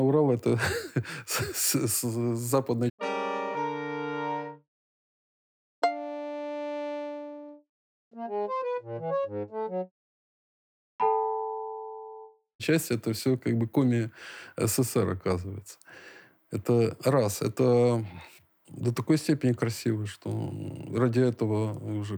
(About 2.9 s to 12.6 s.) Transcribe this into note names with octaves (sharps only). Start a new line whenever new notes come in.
G3 G#3 C#4 A#4 C#5 D5
D3 A#4
D4 F5
A#3
G#3
C5
B4
A#2
E3
C#5
G#2
A3
F#3
A4 G5 A5 B5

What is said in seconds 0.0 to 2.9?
Урала это западной